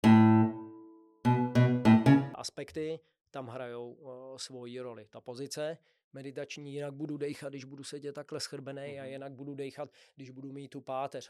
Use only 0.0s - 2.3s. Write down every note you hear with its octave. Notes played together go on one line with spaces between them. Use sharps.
A2
B2
B2
A2
C#3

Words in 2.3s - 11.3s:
aspekty tam hrajou uh, svoji roli. Ta pozice meditační, jinak budu dechat, když budu sedět takhle schrbený mm-hmm. a mhm. jinak budu dechat, když budu mít tu páteř